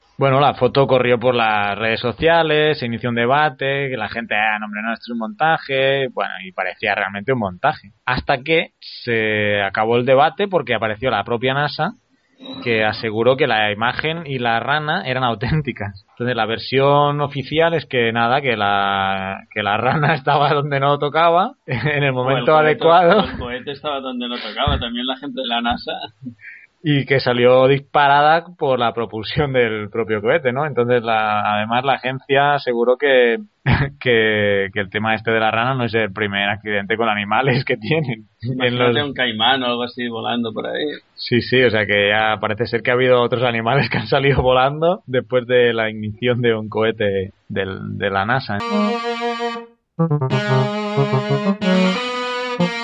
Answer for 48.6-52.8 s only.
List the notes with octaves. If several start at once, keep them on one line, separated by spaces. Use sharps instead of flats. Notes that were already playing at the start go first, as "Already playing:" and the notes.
Already playing: A#3
G#3
E3
D3
C3
C3 G#3
C3
C#3
C3
C#3
G3
F#3 G#3
A3
A#3
B3
F3 A#3